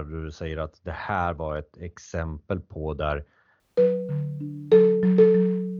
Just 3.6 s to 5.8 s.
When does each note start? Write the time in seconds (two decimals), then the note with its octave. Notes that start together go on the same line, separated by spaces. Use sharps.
3.77 F#3 B4
4.09 D3
4.41 D4
4.72 F#3 A4
5.03 F#3
5.18 A4
5.35 F#3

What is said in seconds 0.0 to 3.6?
Du säger att det här var ett exempel på där